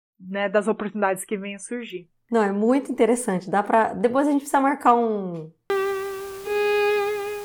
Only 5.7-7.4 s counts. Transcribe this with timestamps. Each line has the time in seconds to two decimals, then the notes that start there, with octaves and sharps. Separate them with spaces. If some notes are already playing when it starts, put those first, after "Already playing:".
Already playing: G4
6.47 G#4